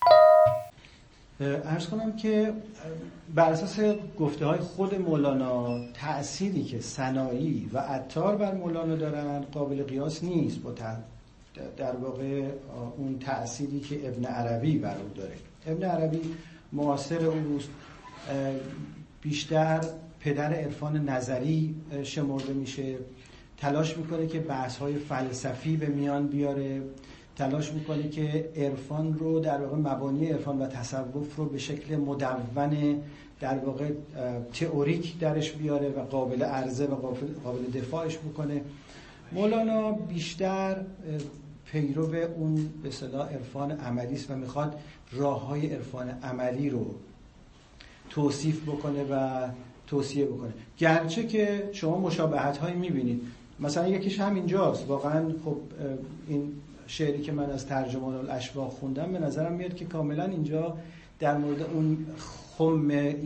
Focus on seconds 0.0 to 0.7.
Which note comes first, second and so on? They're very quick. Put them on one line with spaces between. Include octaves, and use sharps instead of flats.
B5 F5 D#5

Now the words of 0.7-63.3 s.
عرض کنم که بر اساس گفته های خود مولانا تأثیری که سنایی و عطار بر مولانا دارن قابل قیاس نیست با در واقع اون تأثیری که ابن عربی بر او داره. ابن عربی معاصر اوست بیشتر پدر عرفان نظری شمرده میشه. تلاش می‌کنه که بحث های فلسفی به میان بیاره. تلاش می‌کنه که عرفان رو در واقع مبانی عرفان و تصوف رو به شکل مدون در واقع تئوریک درش بیاره و قابل عرضه و قابل دفاعش بکنه. مولانا بیشتر پیرو اون به صلاح عرفان عملی است و می‌خواد راه های عرفان عملی رو توصیف بکنه و توصیه بکنه. گرچه که شما مشابهت هایی می‌بینید. مثلا یکیش همینجاست. واقعا خب این شعری که من از ترجمان الاشباح خوندم به نظرم میاد که کاملا اینجا در مورد اون خم